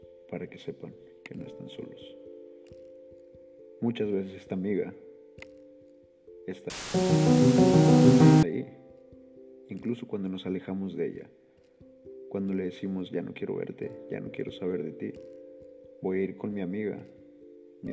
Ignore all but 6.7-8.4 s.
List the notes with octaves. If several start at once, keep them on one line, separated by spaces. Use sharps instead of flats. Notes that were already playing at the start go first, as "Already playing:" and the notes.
F#3
D#3
B3
C3
F#3
D#3
B3
C3
D#3